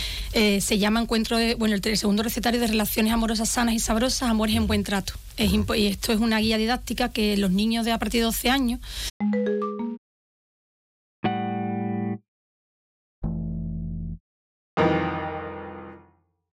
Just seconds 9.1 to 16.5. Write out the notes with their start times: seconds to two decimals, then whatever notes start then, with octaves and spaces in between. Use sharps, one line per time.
9.20 G#3
9.33 B4
9.46 G#4
9.62 D6
9.79 A#3
11.24 A2 G3 F#5
13.23 F1 E3 A3
14.77 C2 F2 D#3 E3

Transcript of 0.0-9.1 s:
eh, se llama encuentro de bueno el, segundo recetario de relaciones amorosas sanas y sabrosas amores en buen trato. Es y esto es una guía didáctica que los niños de a partir de 12 años